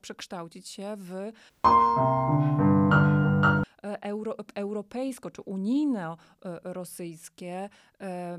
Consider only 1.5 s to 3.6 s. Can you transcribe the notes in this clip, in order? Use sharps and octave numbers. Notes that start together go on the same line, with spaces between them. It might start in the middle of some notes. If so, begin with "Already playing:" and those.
A#3 C6
C3
D3
G2
D3 F6
G2
F6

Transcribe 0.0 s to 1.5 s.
przekształcić się w